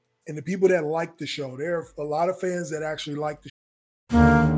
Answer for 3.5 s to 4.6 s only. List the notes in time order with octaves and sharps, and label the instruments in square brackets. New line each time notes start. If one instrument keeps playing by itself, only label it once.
[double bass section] D#2 D3 [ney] A#3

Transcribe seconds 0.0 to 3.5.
and the people that like the show, there are a lot of fans that actually like the